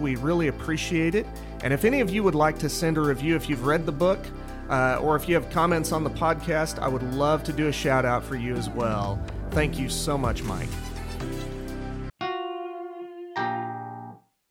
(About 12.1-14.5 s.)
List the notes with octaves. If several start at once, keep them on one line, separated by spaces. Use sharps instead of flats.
F4 F#4
A#1 G4 A#5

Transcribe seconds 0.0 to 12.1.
We really appreciate it. And if any of you would like to send a review if you've read the book, uh, or if you have comments on the podcast, I would love to do a shout out for you as well. Thank you so much, Mike.